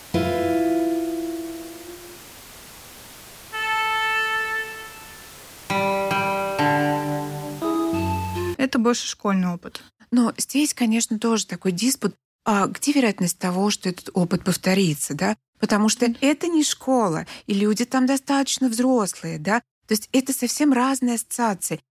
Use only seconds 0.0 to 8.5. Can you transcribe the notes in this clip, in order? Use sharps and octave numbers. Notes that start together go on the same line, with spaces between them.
E4 F4 B4
A4
G3
G3
D3
E4 G#4 D#6
F#2 A5
F4